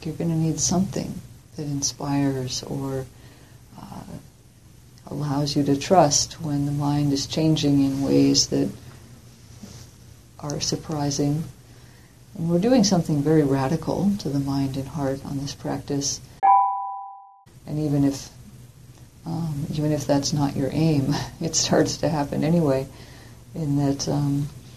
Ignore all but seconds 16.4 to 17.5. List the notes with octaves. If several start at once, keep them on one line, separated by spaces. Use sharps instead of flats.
G5 G#5 B5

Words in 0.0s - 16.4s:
You're going to need something that inspires or uh, allows you to trust when the mind is changing in ways that are surprising and we're doing something very radical to the mind and heart on this practice,